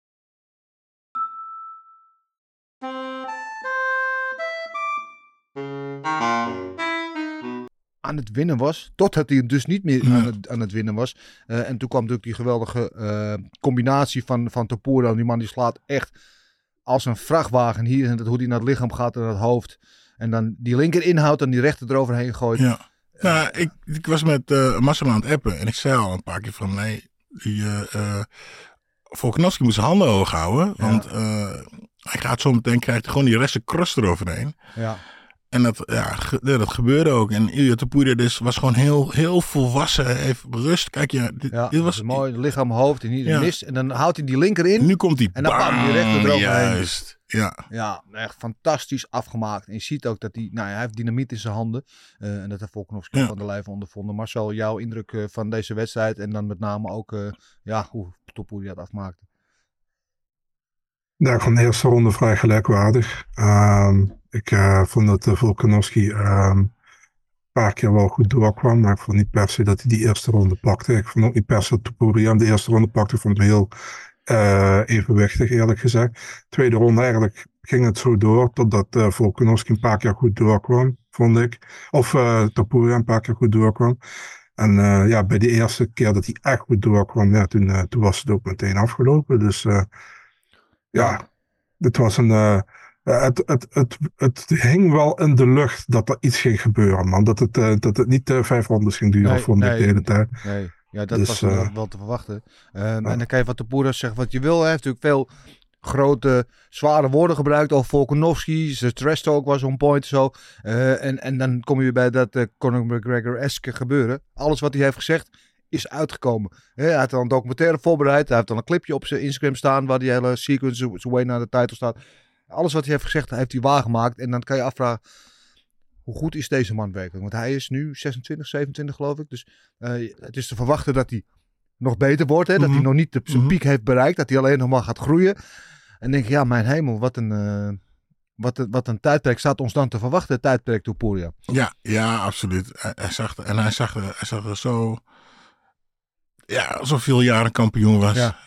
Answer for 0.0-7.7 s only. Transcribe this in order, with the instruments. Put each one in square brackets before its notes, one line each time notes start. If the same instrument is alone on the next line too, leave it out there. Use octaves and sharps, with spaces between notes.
[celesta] E6
[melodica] C4
A5
C5
E5
D6
[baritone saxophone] C#3
D#3
A#2
F#2
E4
D#4
B2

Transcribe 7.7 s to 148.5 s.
aan het winnen was. Totdat hij dus niet meer aan, het, aan het winnen was. Eh, en toen kwam natuurlijk die geweldige eh, combinatie van, van Topuria. Die man die slaat echt als een vrachtwagen hier. En dat, hoe die naar het lichaam gaat en naar het hoofd. En dan die linker inhoudt en die rechter eroverheen gooit. Ja. Nou, ik, ik was met eh Marcel aan het appen en ik zei al een paar keer van nee, die eh eh Volkanovski moet zijn handen hoog houden, Ja. want eh, hij gaat zo meteen krijgt gewoon die resten cross eroverheen. Ja. En dat, ja, dat gebeurde ook. En Ilya Topuria dus was gewoon heel, heel volwassen, heeft rust. Kijk, ja, dit, Ja, dit was mooi. Lichaam, hoofd en niet Ja. mis. En dan houdt hij die linker in. Nu komt hij. En dan pakt hij die rechter bam, eroverheen. Juist. Ja. Ja, echt fantastisch afgemaakt. En je ziet ook dat hij, nou ja, hij heeft dynamiet in zijn handen. Eh, en dat heeft Volkanovski Ja. van de lijf ondervonden. Marcel, jouw indruk eh, van deze wedstrijd. En dan met name ook, eh, ja, hoe Topuria het afmaakte. Ja, ik vond de eerste ronde vrij gelijkwaardig. Ehm, ik eh, vond dat uh, Volkanovski een paar keer wel goed doorkwam. Maar ik vond niet per se dat hij die eerste ronde pakte. Ik vond ook niet per se dat Topuria de eerste ronde pakte. Ik vond het heel eh, evenwichtig eerlijk gezegd. Tweede ronde eigenlijk ging het zo door. Totdat uh, Volkanovski een paar keer goed doorkwam, vond ik. Of uh, Topuria een paar keer goed doorkwam. En uh, ja, bij de eerste keer dat hij echt goed doorkwam, ja, toen, uh, toen was het ook meteen afgelopen. Dus uh, ja, het was een. Uh, het, het, het, het hing wel in de lucht dat er iets ging gebeuren, man. Dat het, uh, dat het niet uh, vijf rondes ging duren, nee, vond nee, ik de hele tijd. Nee, ja, dat dus, was uh, wel te verwachten. Ja. En dan kan je van de Poeras zeggen wat je wil. Hij heeft natuurlijk veel grote, zware woorden gebruikt over Volkanovski. Zijn trash talk was on point zo. Uh, en, en dan kom je bij dat Conor McGregor-esque gebeuren. Alles wat hij heeft gezegd is uitgekomen. Hij had al een documentaire voorbereid. Hij heeft al een clipje op zijn Instagram staan waar die hele sequence, zijn way naar de titel staat. Alles wat hij heeft gezegd, heeft hij waargemaakt. En dan kan je afvragen, hoe goed is deze man werkelijk? Want hij is nu 26, 27 geloof ik. Dus uh, het is te verwachten dat hij nog beter wordt. Hè? Dat mm -hmm. hij nog niet de, zijn mm -hmm. piek heeft bereikt. Dat hij alleen nog maar gaat groeien. En denk ik, ja, mijn hemel, wat een, uh, wat, wat een tijdperk staat ons dan te verwachten, tijdperk Topuria. Ja, ja, absoluut. Hij, hij zag, en hij zag, hij zag er zo, ja, zoveel jaren kampioen was. Ja.